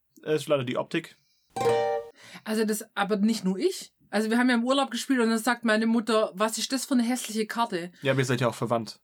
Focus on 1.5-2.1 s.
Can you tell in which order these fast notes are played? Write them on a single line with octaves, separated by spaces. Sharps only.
G5 C5 A#4 D5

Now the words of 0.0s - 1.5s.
ist leider die Optik.